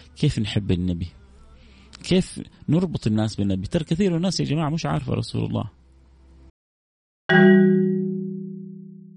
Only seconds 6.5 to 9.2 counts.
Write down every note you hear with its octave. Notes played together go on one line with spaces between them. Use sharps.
E3 G3 F#4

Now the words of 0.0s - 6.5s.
كيف نحب النبي؟ كيف نربط الناس بالنبي؟ ترى كثير من الناس يا جماعة مش عارفة رسول الله.